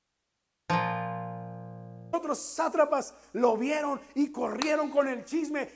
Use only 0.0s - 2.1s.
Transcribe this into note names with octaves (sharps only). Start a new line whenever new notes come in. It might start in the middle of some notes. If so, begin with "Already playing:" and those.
A#2 F3